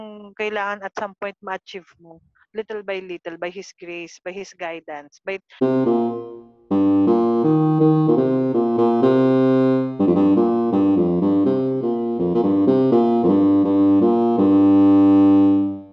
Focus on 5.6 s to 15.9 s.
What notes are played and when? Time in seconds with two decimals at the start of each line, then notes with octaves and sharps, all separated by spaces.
5.61 C3
5.86 A#2
6.71 G2
7.07 A#2
7.44 D#3
7.80 D#3
8.08 A#2
8.17 C3
8.54 A#2
8.78 A#2
9.02 C3
9.99 G2
10.07 F2
10.15 G2
10.36 A#2
10.72 G2
10.97 F2
11.21 G2
11.46 C3
11.82 A#2
12.19 F2
12.35 A#2
12.43 G2
12.67 C3
12.92 A#2
13.24 F2
13.28 G2
13.65 G2
14.01 A#2
14.38 G2